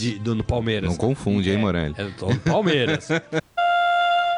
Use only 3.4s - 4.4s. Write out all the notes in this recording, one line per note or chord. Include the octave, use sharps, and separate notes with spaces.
F5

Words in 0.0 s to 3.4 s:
de- do, no Palmeiras. Não confunde, hein, Morelli? É, tô no Palmeiras.